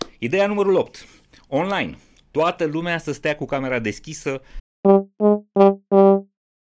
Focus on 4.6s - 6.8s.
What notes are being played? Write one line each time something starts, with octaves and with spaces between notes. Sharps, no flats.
G3
G#3
G3
G3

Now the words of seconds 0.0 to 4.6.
Ideea numărul 8. Online. Toată lumea să stea cu camera deschisă,